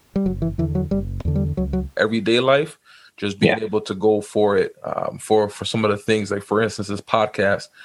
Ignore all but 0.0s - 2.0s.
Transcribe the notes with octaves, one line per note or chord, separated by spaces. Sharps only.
G3
F#1 F#3
E3
E2 D3 E3
F#3
F#1 G3
E2 D3
G3
C#2 F#3
F#3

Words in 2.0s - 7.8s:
everyday life. Just being yeah. able to go for it um, for for some of the things, like for instance, this podcast